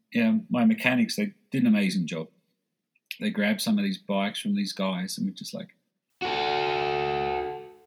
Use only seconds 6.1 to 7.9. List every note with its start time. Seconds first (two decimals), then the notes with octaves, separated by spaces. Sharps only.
6.22 F#4 A4